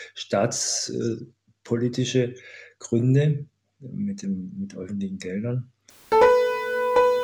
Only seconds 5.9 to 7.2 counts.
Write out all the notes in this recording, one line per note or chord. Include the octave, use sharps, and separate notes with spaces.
A4
B4
B4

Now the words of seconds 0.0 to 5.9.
staatspolitische Gründe mit dem, mit öffentlichen Geldern.